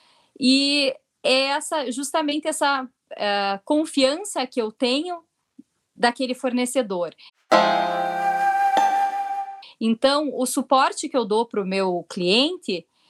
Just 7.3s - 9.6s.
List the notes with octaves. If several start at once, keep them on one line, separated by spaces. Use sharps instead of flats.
F3 G#3 E4 G5
A5